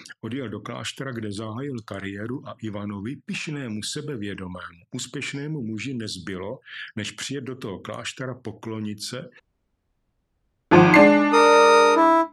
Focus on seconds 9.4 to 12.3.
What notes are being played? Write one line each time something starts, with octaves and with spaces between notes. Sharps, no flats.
G#1 F3 F#5
G#3 D4 C7
A#4 D#6
E4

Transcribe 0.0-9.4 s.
odjel do kláštera, kde zahájil kariéru a Ivanovi, pišnému, sebevědomému, úspěšnému muži nezbylo, než přijet do toho kláštera poklonit se,